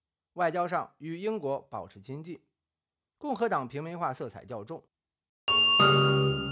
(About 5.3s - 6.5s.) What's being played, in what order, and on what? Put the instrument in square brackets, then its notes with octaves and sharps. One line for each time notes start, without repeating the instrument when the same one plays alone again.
[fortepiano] C#6 [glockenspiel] F7
[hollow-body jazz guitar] C#2 G3 [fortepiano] D#6 F6